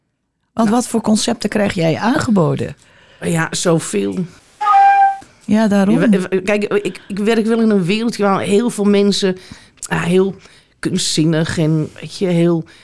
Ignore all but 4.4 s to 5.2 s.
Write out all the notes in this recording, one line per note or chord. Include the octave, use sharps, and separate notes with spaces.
G#5
D#6
G5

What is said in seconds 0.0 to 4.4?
Want wat voor concepten krijg jij aangeboden? Ja, zoveel.